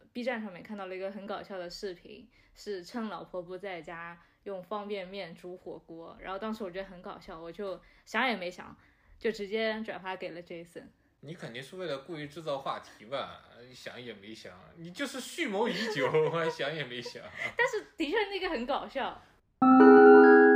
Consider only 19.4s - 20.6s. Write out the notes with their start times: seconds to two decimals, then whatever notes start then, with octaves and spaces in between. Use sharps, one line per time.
19.62 C4 E6
19.71 F6
19.80 E4 G#4 F#6
19.88 F6
19.97 C4 F#6
20.06 F6
20.14 E4 G#4 F#6
20.24 G#6
20.32 C4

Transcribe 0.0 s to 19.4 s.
B 站上面看到了一个很搞笑的视频，是趁老婆不在家用方便面煮火锅。然后当时我觉得很搞笑，我就想也没想，就直接转发给了 Jason。你肯定是为了故意制造话题吧？想也没想，你就是蓄谋已久， 我想也没想。但是的确那个很搞笑。